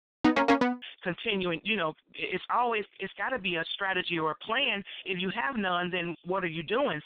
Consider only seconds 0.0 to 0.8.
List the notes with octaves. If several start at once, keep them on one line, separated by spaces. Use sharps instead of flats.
B3 D#4
A#3 C#4
A#3 C#4
B3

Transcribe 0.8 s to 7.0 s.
continuing you know it's always it's got to be a strategy or a plan. If you have none then what are you doing?